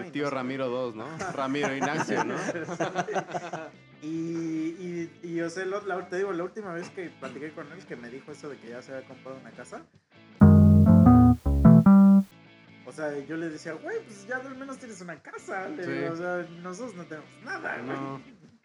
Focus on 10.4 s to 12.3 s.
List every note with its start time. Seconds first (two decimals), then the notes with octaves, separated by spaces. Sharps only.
10.41 F#2 D#3 G#3
10.86 G2 F3 A3
11.05 D#2 A2 B3
11.46 C#2
11.65 B2 E3 A3
11.86 G3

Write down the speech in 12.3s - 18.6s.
O sea, yo le decía, güey, pues ya al menos tienes una casa. Le Sí. digo, o sea, nosotros no tenemos nada, güey. No.